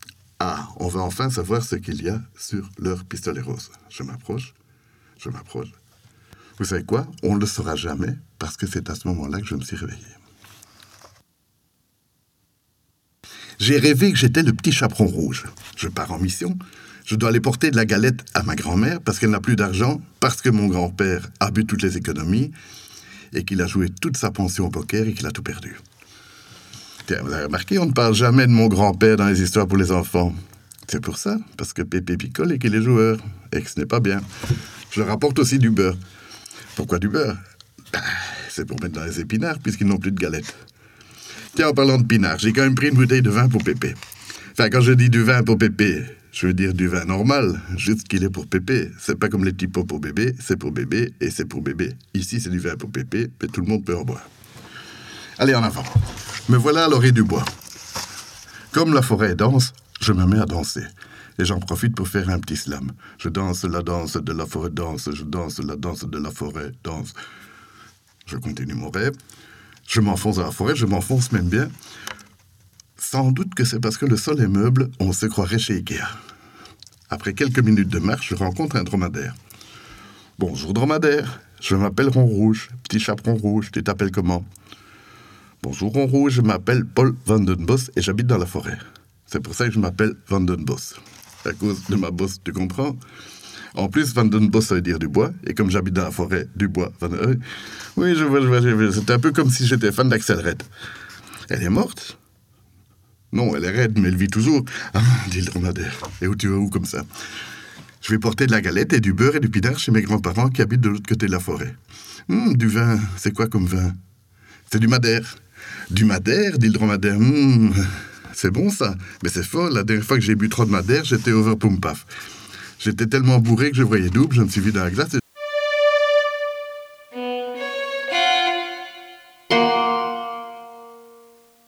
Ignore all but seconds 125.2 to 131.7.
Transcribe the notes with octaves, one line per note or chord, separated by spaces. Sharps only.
D5
B3
C#5
F4 F#5
A#3 F#5 C6